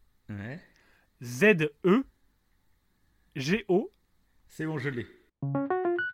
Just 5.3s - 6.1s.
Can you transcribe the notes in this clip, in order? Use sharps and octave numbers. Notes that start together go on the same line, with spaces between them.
C#3
C#4
F#4
F4
F#6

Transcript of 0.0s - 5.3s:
Ouais. Z-E G-O. C'est bon, je l'ai.